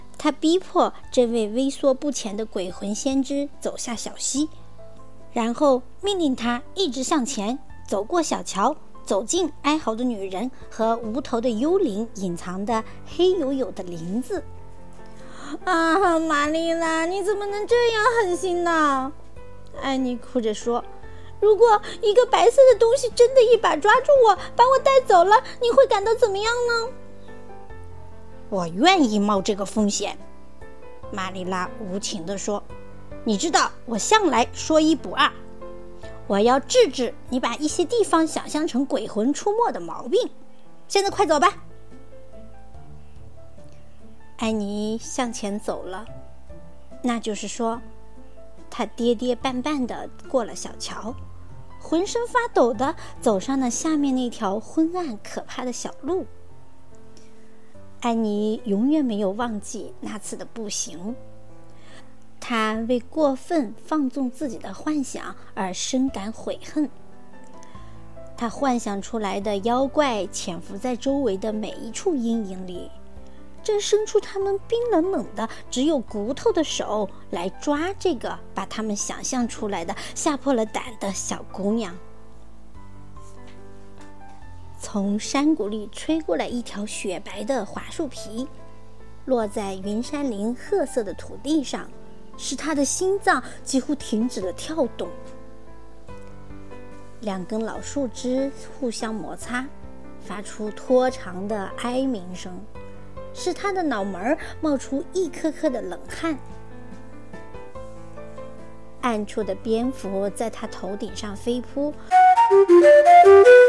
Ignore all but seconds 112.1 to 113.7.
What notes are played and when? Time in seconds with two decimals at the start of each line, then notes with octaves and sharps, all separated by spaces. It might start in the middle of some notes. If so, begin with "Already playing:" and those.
112.12 F#5
112.36 A#5
112.50 G4
112.68 F4
112.83 D5
113.06 F5
113.25 G4
113.45 B4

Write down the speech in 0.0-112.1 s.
她逼迫这位微缩不前的鬼魂先知走下小溪，然后命令他一直向前走过小桥，走进哀嚎的女人和无头的幽灵隐藏的黑黝黝的林子。啊，玛丽拉，你怎么能这样狠心呢？安妮哭着说：“如果一个白色的东西真的一把抓住我，把我带走了，你会感到怎么样呢？”我愿意冒这个风险。”玛丽拉无情地说：“你知道，我向来说一不二。我要治治你把一些地方想象成鬼魂出没的毛病。现在快走吧。”安妮向前走了，那就是说，她跌跌绊绊的过了小桥，浑身发抖的走上了下面那条昏暗可怕的小路。安妮永远没有忘记那次的步行，她为过分放纵自己的幻想而深感悔恨。她幻想出来的妖怪潜伏在周围的每一处阴影里。正伸出他们冰冷冷的、只有骨头的手来抓这个把他们想象出来的、吓破了胆的小姑娘。从山谷里吹过来一条雪白的桦树皮，落在云山林褐色的土地上，使他的心脏几乎停止了跳动。两根老树枝互相摩擦，发出拖长的哀鸣声。使他的脑门冒出一颗颗的冷汗。暗处的蝙蝠在他头顶上飞扑，